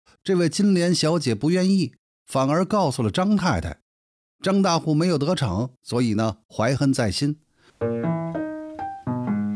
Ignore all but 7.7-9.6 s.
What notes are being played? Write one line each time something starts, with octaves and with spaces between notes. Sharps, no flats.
A#2
E3
D#4
G5
B2
G#2